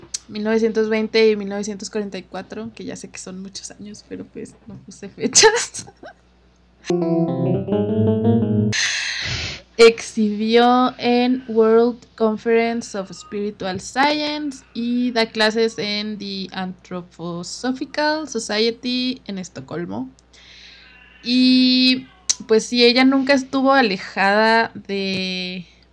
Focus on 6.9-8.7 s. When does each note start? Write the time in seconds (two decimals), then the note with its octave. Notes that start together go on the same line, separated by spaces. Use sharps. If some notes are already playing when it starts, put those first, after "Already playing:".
Already playing: F3 F4 F#4
7.01 E3 E4
7.28 C3 C4
7.46 F#3
7.54 G2 G3
7.68 G3
7.72 G#2 G#3
7.89 A2 A3
8.07 A2 A3
8.24 A#2 A#3
8.42 G#2 G#3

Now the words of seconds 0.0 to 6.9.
1920 y 1944, que ya sé que son muchos años, pero pues no puse fechas,